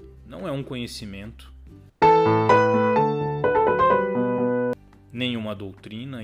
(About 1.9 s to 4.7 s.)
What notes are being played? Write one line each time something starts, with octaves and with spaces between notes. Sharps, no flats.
E3 A4 A5
A2
A2 B4 B5
A3
D3 A4 A5
D2
D2 B4 B5
A4 A5
F#3 B4 B5
C5 C6
G3 B4 B5
B2
B2